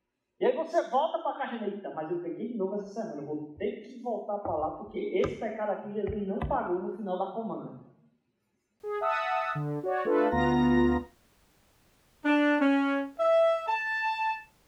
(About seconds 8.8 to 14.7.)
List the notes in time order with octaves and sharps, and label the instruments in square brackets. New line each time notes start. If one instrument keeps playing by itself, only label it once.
[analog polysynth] G#4
E5 F#5 A5 D#6 E6
D3
F#4 C#5 D5
A3 D4 F4 A4 B4
D2 B3 F4 A#5 A#6
[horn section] D4
C#4
E5
A5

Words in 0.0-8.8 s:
E aí você volta para a caixa eita, mas eu peguei de novo essa semana, eu vou ter que voltar para lá, porque esse pecado aqui Jesus não pagou no final da comanda.